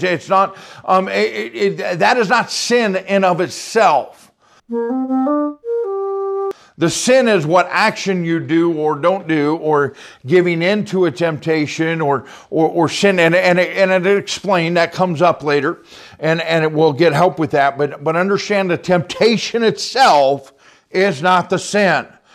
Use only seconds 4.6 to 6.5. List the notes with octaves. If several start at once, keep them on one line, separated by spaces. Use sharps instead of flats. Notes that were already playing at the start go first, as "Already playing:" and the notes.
A#3
C4
C4
D4
A#4
G4